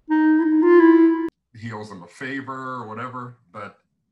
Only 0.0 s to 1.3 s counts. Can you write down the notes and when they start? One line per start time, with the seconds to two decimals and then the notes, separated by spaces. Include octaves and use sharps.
0.10 D#4
0.40 E4
0.45 D#4
0.62 F4
0.80 E4